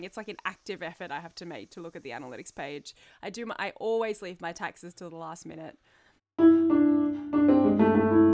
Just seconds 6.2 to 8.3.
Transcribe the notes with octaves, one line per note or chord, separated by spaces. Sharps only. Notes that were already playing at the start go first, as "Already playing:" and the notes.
E4
D4
D4
C4
G#3
A3
A3
E4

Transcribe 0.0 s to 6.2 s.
It's like an active effort I have to make to look at the analytics page. I do my, I always leave my taxes till the last minute.